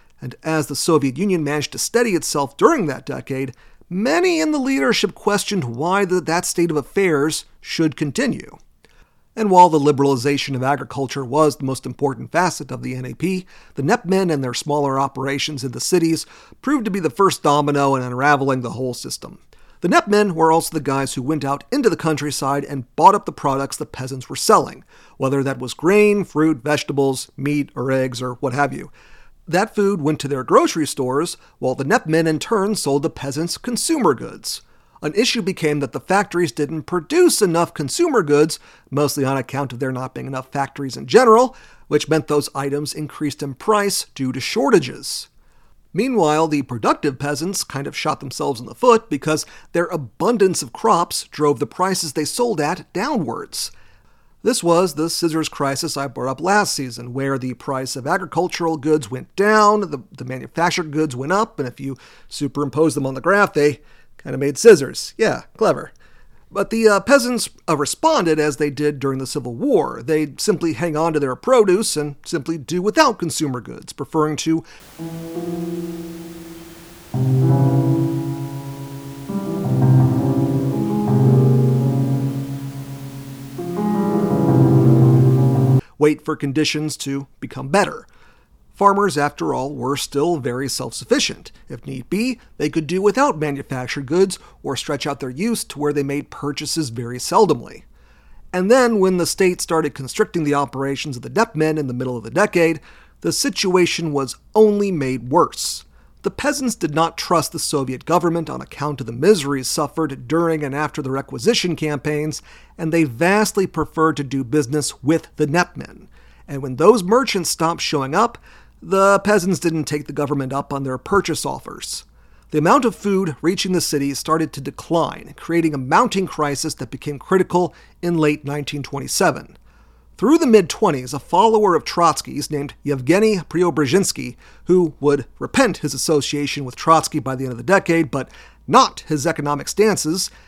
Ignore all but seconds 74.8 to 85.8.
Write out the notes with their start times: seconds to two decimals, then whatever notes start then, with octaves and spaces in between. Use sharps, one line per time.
74.99 E3
75.35 F3
77.14 C3
77.42 E3
77.49 C#3
79.29 G3
79.47 E3
79.64 C3
79.82 C3
80.00 C3
80.18 C#3
80.37 E3
80.71 G#3
80.90 G#3
81.08 C3
81.25 A#2
81.80 C#3
83.58 F3
83.77 G#3
83.94 G3
84.09 E3
84.13 F3
84.22 E3
84.30 C#3
84.48 C3
84.66 C3
84.84 A#2
85.02 C3
85.19 A#2
85.38 C#3
85.55 C3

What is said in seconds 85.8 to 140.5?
wait for conditions to become better. Farmers, after all, were still very self sufficient. If need be, they could do without manufactured goods or stretch out their use to where they made purchases very seldomly. And then, when the state started constricting the operations of the NEPmen in the middle of the decade, the situation was only made worse. The peasants did not trust the Soviet government on account of the miseries suffered during and after the requisition campaigns, and they vastly preferred to do business with the NEPmen. And when those merchants stopped showing up, the peasants didn't take the government up on their purchase offers. The amount of food reaching the city started to decline, creating a mounting crisis that became critical in late 1927. Through the mid 20s, a follower of Trotsky's named Yevgeny Preobrazhensky, who would repent his association with Trotsky by the end of the decade, but not his economic stances,